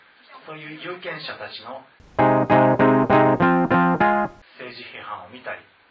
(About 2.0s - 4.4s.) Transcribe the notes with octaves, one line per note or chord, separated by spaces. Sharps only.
C3 G#3 D#4 G#4
C3 G#3 D#4 G#4
C3 G#3 C4 D#4 G#4
C3 G#3 C4 D#4 G#4
F3 C4 F4
F3 C4 F4
G#3 F4 G#4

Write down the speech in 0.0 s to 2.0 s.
そういう有権者たちの